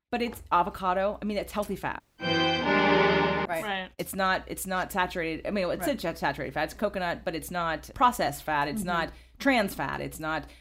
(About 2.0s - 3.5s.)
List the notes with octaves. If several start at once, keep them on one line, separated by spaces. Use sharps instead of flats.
F#2 E3 B3 C5 G5 G6
D#2 F3 G3 G#3 D4 A#4